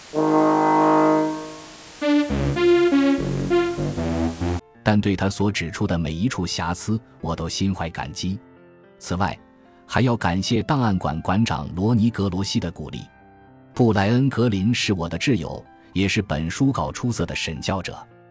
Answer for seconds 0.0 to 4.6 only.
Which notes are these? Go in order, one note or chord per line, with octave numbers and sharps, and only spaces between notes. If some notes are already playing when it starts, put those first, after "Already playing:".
G#1 D#3
D4
C#2
F4
C#4
F#1
F4
G1
E2
F2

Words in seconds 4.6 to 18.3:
但对他所指出的每一处瑕疵，我都心怀感激。此外，还要感谢档案馆馆长罗尼格罗西的鼓励。布莱恩格林是我的挚友，也是本书稿出色的审校者。